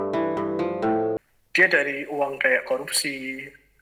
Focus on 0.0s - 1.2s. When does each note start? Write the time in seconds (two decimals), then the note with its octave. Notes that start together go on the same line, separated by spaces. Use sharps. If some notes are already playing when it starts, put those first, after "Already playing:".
Already playing: G2 A3
0.13 E3
0.37 G2
0.59 F3
0.82 A2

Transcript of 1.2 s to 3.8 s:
dia dari uang kayak korupsi